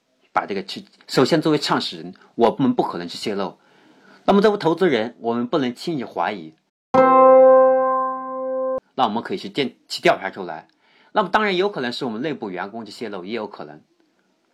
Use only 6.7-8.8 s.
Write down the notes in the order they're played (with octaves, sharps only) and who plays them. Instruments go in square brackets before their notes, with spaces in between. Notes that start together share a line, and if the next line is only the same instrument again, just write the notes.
[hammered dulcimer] C4 C5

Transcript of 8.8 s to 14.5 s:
那我们可以去调去调查出来。那么当然有可能是我们内部员工去泄露，也有可能。